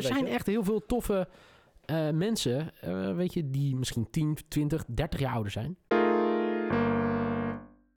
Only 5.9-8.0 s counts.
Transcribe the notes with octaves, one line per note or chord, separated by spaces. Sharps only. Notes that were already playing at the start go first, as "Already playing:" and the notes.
A3 D#4 F4 G#4 A#4
G1 A#3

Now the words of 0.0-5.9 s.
er zijn je. echt heel veel toffe mensen, weet je, die misschien 10, 20, 30 jaar ouder zijn.